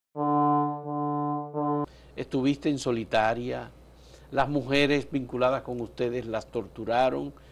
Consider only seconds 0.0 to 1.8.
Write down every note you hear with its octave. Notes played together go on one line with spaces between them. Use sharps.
D3
D3
D3